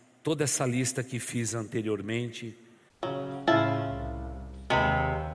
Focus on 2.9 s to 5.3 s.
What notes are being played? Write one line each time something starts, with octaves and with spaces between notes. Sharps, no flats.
C#3 F#3
A2 C#3 E4 F4 A5
C2
D#2 C3 G#3 B4 B5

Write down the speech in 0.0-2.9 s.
toda essa lista que fiz anteriormente,